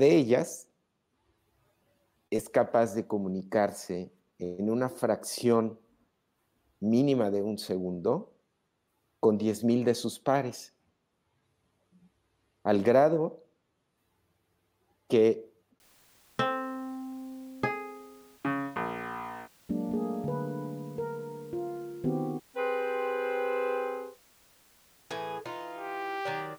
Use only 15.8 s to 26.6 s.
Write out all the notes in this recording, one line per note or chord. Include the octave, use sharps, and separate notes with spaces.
C4
G#4
C#3
A#1
F#3 G#3 A#3 D4
A3 A#3 G#4
D3 B4
A#4
F4
D#3 B3 C4 F#4 G4
C4 G4 G#4 B4 C5
A2 E3 G#4
E3 D#4 F4
G4
D#3 F#3 D5